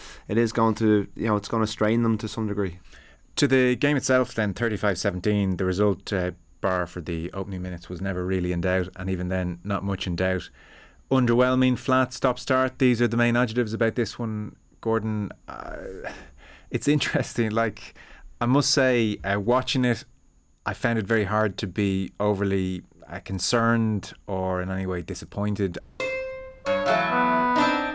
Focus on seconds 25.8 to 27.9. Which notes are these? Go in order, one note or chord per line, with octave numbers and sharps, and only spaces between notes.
C5
G2 C#5
E3 F#3 A3 F5
B3
C4 D4 D#4